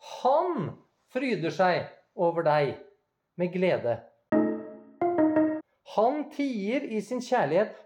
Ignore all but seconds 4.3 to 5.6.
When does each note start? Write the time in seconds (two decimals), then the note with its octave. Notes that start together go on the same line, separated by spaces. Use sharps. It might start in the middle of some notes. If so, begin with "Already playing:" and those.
4.32 A3 C#4 D#4 F4 A4 D#5
5.01 F4 F5
5.18 D#4 D#5
5.36 D#4 D#5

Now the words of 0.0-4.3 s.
Han fryder seg over deg med glede.